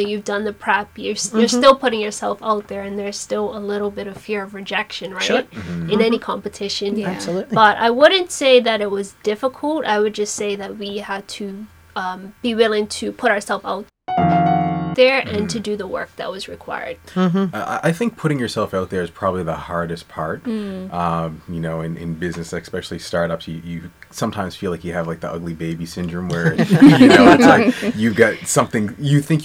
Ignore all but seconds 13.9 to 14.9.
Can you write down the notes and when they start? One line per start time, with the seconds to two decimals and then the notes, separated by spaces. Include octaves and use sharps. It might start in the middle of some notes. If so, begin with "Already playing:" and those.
14.08 F#5
14.17 F2 D#3 F5
14.32 F5
14.46 F#5